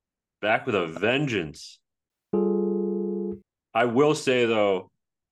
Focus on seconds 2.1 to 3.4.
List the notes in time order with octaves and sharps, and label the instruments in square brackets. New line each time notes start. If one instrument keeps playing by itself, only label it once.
[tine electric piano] G3 F4 G#4 A4